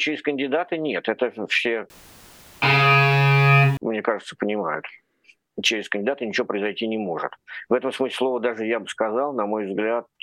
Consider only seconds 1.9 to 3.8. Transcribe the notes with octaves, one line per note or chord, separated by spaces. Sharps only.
C#3